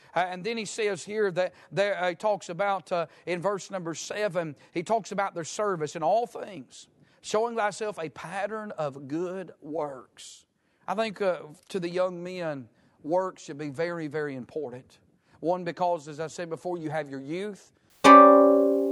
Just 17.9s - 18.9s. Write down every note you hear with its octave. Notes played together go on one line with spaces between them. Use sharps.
C#4 G4 C5 D5 B5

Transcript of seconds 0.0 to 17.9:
Uh, and then he says here that there, uh, he talks about uh, in verse number seven, he talks about their service in all things, showing thyself a pattern of good works. I think uh, to the young men, work should be very, very important. One, because, as I said before, you have your youth,